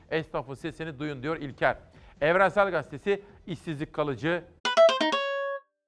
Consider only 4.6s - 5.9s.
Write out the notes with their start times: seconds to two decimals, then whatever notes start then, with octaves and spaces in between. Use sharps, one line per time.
4.65 B4
4.77 E5
4.89 C5
5.01 D#4
5.12 C#5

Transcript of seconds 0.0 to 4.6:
Esnafın sesini duyun diyor İlker. Evrensel Gazetesi işsizlik kalıcı